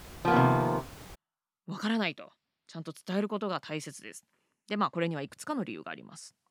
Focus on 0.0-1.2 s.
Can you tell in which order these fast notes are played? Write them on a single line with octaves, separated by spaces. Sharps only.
F3 A#3 B3 D#3 C3